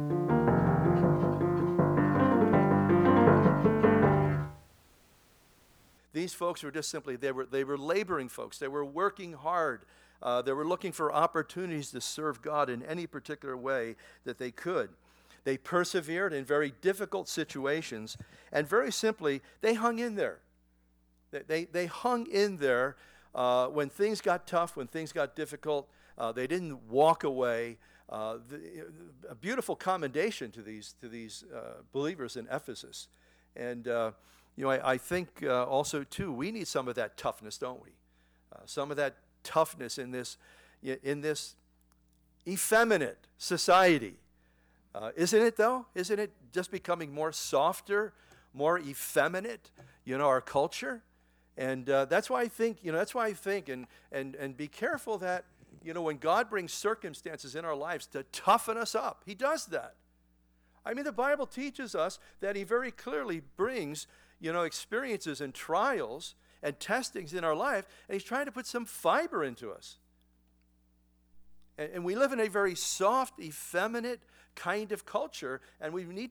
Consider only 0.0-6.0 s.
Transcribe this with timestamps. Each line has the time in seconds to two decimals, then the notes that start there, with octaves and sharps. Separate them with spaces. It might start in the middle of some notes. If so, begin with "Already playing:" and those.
Already playing: D3
0.10 F3
0.28 D#2 A#3
0.48 F1
0.66 D#2
0.85 F3
1.03 G1
1.22 G1
1.41 F3
1.60 F3
1.79 G1
1.97 G2
2.15 G2 C4
2.31 F3 A#3
2.41 A3
2.53 G1 G3
2.71 G2
2.89 F3
3.05 G2 C4
3.16 A#3
3.27 G1 A3
3.45 G1
3.64 G1 A3
3.83 G2 A3
4.02 D2 G3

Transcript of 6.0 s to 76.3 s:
These folks were just simply, they were, they were laboring folks. They were working hard. Uh, they were looking for opportunities to serve God in any particular way that they could. They persevered in very difficult situations, and very simply, they hung in there. They, they, they hung in there uh, when things got tough, when things got difficult, uh, they didn't walk away. Uh, the, a beautiful commendation to these, to these uh, believers in Ephesus. And, uh, you know, I, I think uh, also, too, we need some of that toughness, don't we? some of that toughness in this, in this effeminate society. isn't it, though? Isn't it just becoming more softer, more effeminate, you know, our culture? And uh, that's why I think, you know, that's why I think, and, and, and be careful that, you know, when God brings circumstances in our lives to toughen us up, He does that. I mean, the Bible teaches us that He very clearly brings, you know, experiences and trials and testings in our life, and He's trying to put some fiber into us. And, and we live in a very soft, effeminate kind of culture, and we need